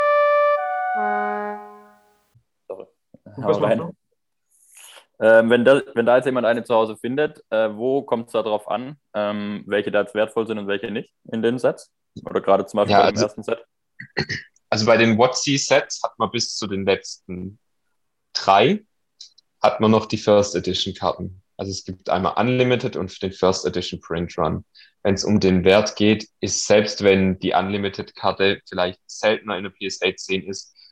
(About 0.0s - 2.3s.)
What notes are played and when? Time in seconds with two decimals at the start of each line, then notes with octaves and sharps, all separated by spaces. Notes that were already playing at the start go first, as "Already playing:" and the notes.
Already playing: D5
0.59 F#5
0.97 G#3